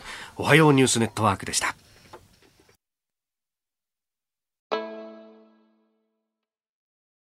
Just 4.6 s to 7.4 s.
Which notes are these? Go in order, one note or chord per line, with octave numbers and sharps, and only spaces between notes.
A3 E4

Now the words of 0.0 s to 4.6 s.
おはようニュースネットワークでした。